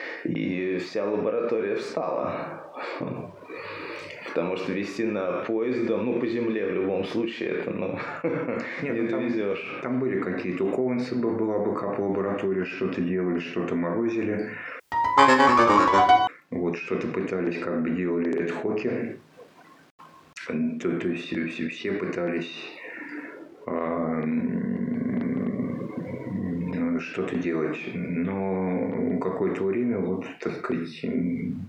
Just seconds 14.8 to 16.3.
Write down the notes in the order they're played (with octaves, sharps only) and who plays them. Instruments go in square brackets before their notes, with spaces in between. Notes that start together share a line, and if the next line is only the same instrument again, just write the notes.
[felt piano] A#5
B5
[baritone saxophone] C#3 [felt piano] C6
[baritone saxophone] C3
C#3
[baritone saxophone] B2 [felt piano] C#6
[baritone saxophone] A#2 [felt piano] D6
[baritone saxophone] G#2 [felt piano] D6
[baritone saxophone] F#2 [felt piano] C#6
[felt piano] B5
[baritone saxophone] G2
[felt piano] F#5
F#5